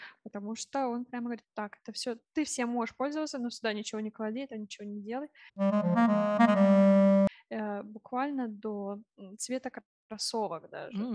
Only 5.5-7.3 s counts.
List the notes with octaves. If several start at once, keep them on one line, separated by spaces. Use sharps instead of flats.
G3
G#3
F3
A#3
G#3
A#3
G#3
G3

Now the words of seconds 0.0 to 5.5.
потому что он прямо говорит, так, это все, ты всем можешь пользоваться, но сюда ничего не клади, это ничего не делай.